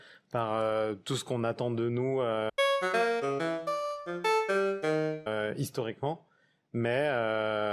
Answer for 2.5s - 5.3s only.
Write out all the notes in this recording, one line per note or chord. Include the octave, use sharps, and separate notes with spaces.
C#5
F#3
A#3
C#3
E3
D5
F3
A4
G3
D#3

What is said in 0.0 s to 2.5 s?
par tout ce qu'on attend de nous